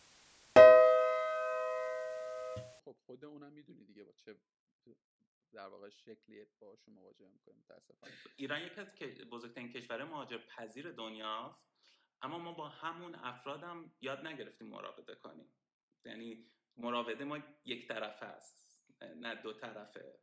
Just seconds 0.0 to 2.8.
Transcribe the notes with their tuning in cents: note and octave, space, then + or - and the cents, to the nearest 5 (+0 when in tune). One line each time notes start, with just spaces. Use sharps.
C5 -45 D#5 +20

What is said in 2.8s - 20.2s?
خب خود اونم می‌دونی دیگه با چه در واقع شکلی باشون مواجه می‌کنیم متاسفانه. ایران یکی از بزرگترین کشور مهاجر پذیر دنیاست اما ما با همون افرادم یاد نگرفتیم مراوده کنیم. یعنی مراوده ما یک طرفه است. نه دو طرفه.